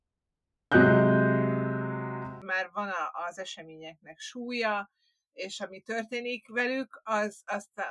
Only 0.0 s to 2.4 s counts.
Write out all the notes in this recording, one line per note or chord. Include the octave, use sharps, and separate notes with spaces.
C3 F#3 G#3 D#5 F#6 G6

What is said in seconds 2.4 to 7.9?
már van a, az eseményeknek súlya, és ami történik velük, az, azt,